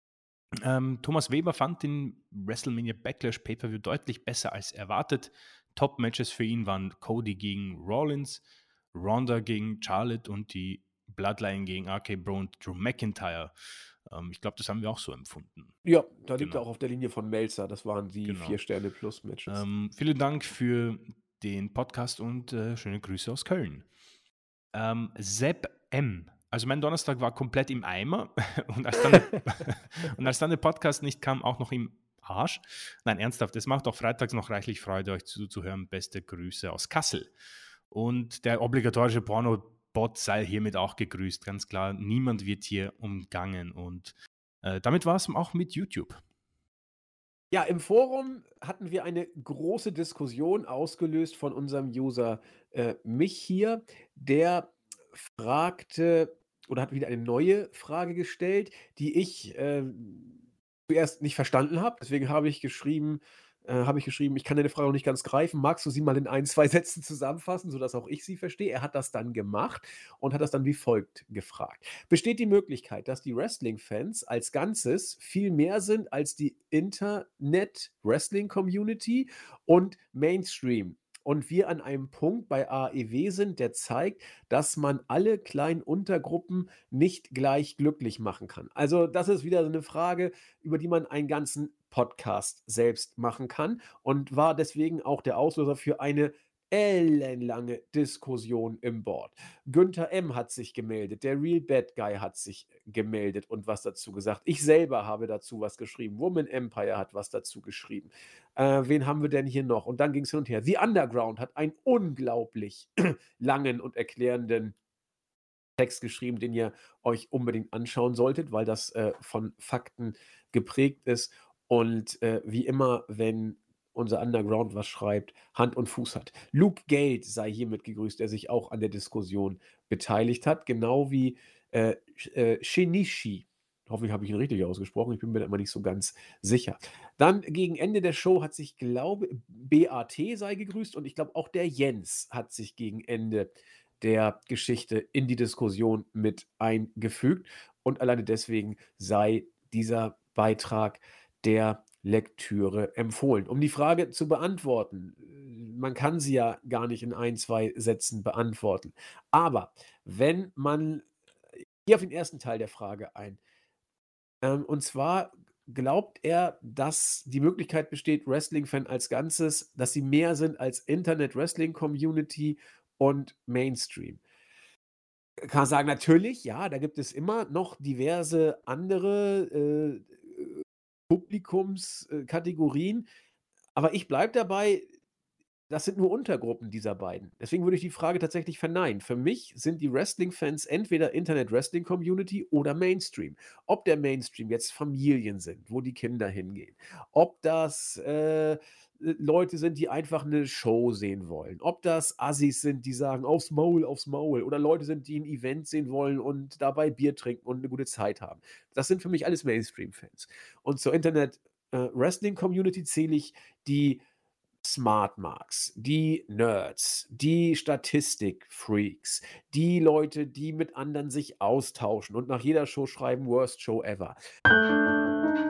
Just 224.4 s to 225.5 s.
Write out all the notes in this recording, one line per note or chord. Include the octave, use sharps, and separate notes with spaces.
G6
A3 F#6
D4
D4
D4
D#4